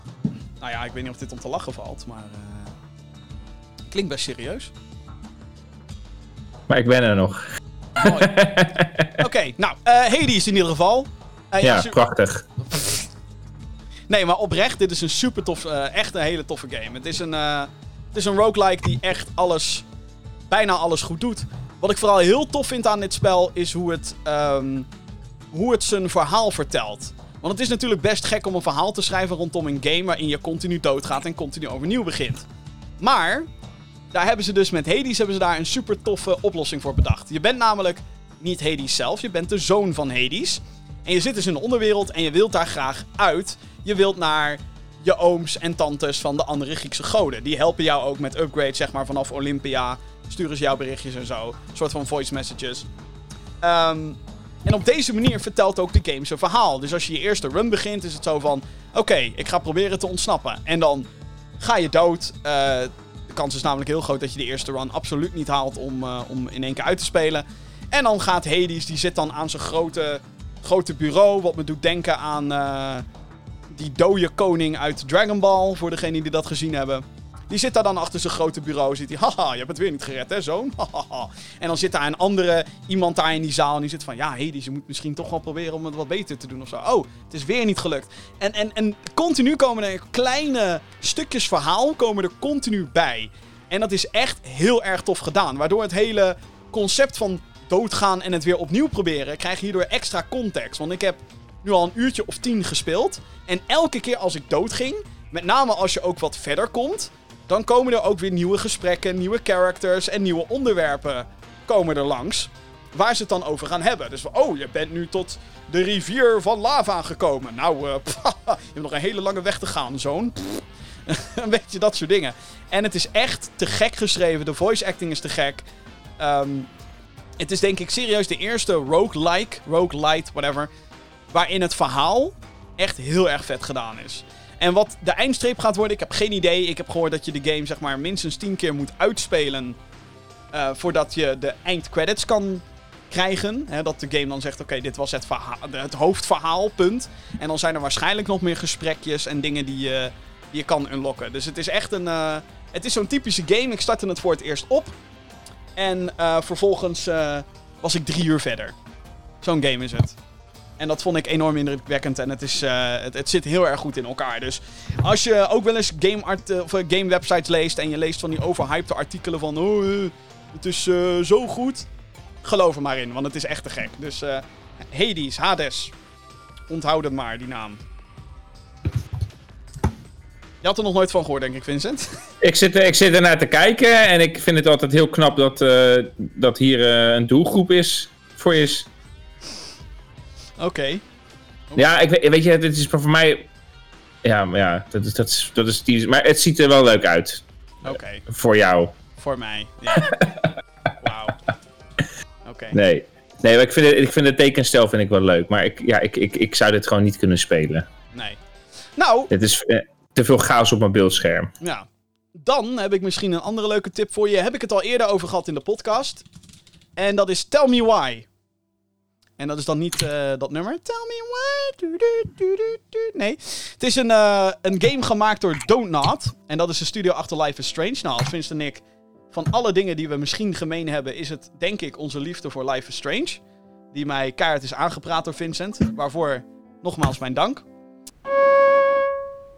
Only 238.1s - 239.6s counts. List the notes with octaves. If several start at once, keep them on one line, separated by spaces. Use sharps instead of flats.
C#5